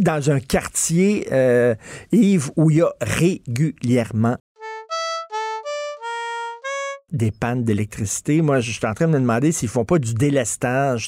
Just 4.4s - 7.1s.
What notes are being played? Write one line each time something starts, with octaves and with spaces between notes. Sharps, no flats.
A4
E5
A4
D5
A#4
C#5